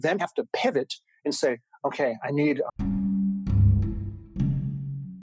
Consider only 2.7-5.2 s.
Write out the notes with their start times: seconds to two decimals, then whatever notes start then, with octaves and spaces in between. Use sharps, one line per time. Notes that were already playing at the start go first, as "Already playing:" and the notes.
2.79 G3 C#4
3.47 G1 C#2
3.82 E4
4.36 C#3 F#3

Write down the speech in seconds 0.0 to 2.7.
then have to pivot and say, okay, I need